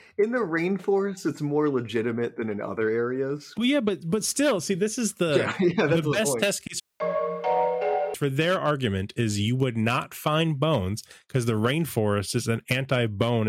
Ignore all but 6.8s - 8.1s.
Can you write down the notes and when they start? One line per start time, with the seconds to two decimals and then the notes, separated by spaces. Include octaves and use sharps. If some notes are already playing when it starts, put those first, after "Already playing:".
7.00 F3 A#4 D5 D#5
7.44 B4 D5 D#5 F#5 A#5
7.81 G#4 A4 D5 F#5 G5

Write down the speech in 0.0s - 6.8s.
in the rainforest, it's more legitimate than in other areas. well yeah, but but still, see this is the Yeah, yeah, the best test case